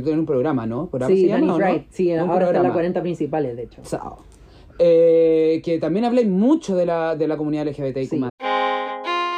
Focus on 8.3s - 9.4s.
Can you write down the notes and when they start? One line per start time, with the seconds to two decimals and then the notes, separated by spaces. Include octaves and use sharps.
8.40 G#3 C4
9.04 F4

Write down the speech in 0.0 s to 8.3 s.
tienes un programa, ¿no? ¿Programa Sí, llama, no? Wright. Sí, Un ahora está en programa. la 40 principales, de hecho. Chao. Eh, que también habléis mucho de la, de la comunidad LGBTIQ+, Sí.